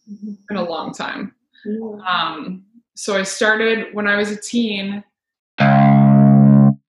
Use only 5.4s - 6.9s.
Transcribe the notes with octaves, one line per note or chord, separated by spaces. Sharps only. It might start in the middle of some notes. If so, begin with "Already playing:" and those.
C#2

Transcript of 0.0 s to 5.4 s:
Mm-hmm. Been a long time. Um, so I started when I was a teen,